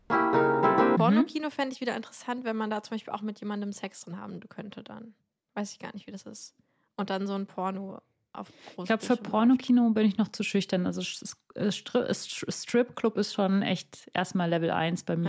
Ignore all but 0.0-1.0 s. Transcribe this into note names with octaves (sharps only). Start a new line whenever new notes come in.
A#3 C#4 E4 G4
C#3 D#4 A#4
G3 C4 E4 A4
A#3 C4 D4 G4